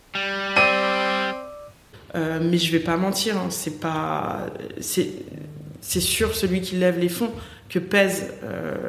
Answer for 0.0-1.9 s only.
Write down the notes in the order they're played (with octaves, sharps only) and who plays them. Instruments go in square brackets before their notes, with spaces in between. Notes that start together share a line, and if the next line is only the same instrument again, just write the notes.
[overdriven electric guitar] G3
[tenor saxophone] C4 [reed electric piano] D5 D6 E6 [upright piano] D#7